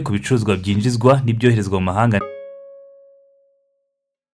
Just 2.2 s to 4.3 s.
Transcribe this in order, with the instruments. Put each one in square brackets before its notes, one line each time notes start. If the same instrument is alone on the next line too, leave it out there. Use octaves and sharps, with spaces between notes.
[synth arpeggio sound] G#4 [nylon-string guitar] C#5